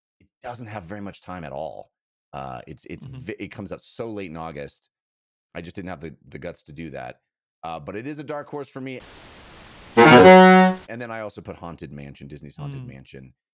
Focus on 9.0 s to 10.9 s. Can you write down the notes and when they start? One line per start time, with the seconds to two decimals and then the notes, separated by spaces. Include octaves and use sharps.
9.98 A#2
10.04 D#3
10.11 B2
10.17 F#2
10.23 F#3